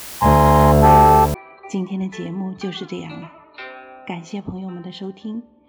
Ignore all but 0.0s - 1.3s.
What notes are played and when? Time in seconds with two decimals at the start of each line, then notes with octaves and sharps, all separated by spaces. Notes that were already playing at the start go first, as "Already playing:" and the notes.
0.22 D2 G#5 A#5 C6
0.83 G4 A4 A5